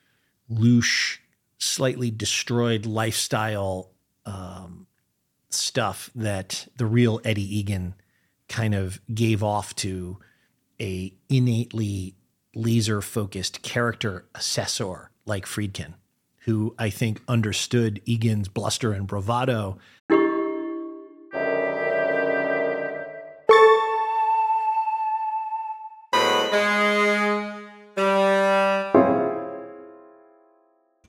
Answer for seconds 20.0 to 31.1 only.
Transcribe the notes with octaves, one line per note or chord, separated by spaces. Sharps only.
D4 E4 G4 D#5 C#6
C#2 F#2 D3 D#3 G4 E5
A4 A5 C#6 A6
A2 F#3 G#3 B3 C5 B5
G#3
G3
C4 E4 F4 G#4 C#5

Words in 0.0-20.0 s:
louche, slightly destroyed lifestyle um, stuff that the real Eddie Egan kind of gave off to a innately laser focused character assessor like Friedkin, who I think understood Egan's bluster and bravado